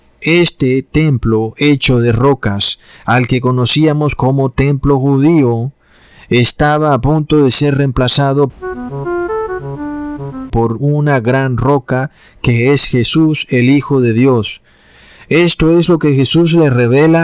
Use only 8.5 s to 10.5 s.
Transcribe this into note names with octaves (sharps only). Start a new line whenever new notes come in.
F#4
B3
C#3
F4
A4
F#4
C#3
D4
C#3
C4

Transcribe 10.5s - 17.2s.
por una gran roca que es Jesús el Hijo de Dios. Esto es lo que Jesús le revela